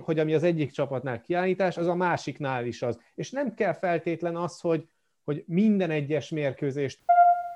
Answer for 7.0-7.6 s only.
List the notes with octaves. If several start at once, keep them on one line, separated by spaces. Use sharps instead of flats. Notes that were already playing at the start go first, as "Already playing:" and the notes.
F5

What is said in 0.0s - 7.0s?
hogy ami az egyik csapatnál kiállítás, az a másiknál is az. És nem kell feltétlen az, hogy, hogy minden egyes mérkőzést